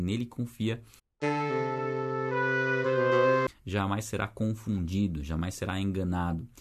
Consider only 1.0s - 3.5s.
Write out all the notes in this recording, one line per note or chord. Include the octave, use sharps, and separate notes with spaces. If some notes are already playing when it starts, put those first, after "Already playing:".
D3 A4
C3
A4
B4
C3 C5
B2
B2
C3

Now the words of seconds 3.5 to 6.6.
jamais será confundido, jamais será enganado.